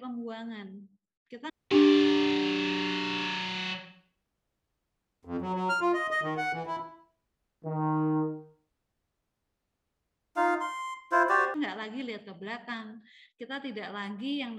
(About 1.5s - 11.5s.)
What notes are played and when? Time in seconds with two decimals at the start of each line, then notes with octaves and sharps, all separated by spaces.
1.71 F#3 D4 G4 D5
5.25 F2
5.41 F#3
5.54 F#3
5.69 F6
5.81 F4
5.94 D#5
6.11 D#5
6.22 D#3
6.37 F#5
6.53 E3
6.66 E4
7.65 D#3
10.36 D#4 F4 F5
10.61 C6
11.12 E4 F4 C5
11.29 F#4 G4 C5 D5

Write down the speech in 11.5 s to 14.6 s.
nggak lagi lihat ke belakang. Kita tidak lagi yang